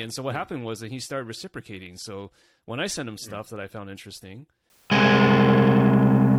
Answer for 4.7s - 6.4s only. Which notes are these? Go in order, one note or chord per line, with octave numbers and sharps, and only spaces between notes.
C2 G#3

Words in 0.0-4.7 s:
And so what hmm. happened was that he started reciprocating. So when I sent him hmm. stuff that I found interesting,